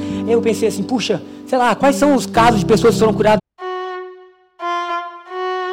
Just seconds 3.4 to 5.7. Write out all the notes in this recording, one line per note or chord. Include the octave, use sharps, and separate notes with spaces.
F#4
F4
F#4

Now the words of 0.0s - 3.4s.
Eu pensei assim, puxa, sei lá, quais são os casos de pessoas que foram curadas